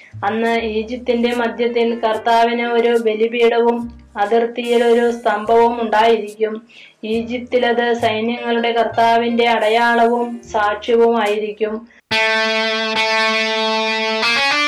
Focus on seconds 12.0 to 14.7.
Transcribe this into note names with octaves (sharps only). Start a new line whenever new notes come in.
A3
A3
A#3
C#4
D4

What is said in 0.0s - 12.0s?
അന്ന് ഈജിപ്തിന്റെ മധ്യത്തിൽ കർത്താവിന് ഒരു ബലിപീഠവും അതിർത്തിയിൽ ഒരു സ്തംഭവും ഉണ്ടായിരിക്കും. ഈജിപ്തിലത് സൈന്യങ്ങളുടെ കർത്താവിന്റെ അടയാളവും സാക്ഷ്യവും ആയിരിക്കും.